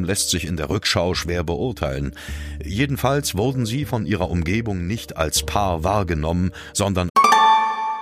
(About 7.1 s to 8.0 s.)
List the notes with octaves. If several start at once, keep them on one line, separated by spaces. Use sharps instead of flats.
C#6
D6
A5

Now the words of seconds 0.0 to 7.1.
lässt sich in der Rückschau schwer beurteilen. Jedenfalls wurden sie von ihrer Umgebung nicht als Paar wahrgenommen, sondern